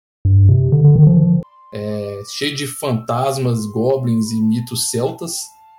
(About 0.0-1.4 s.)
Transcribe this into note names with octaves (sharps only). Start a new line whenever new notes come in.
G2
C3
D3
D3
D#3
F3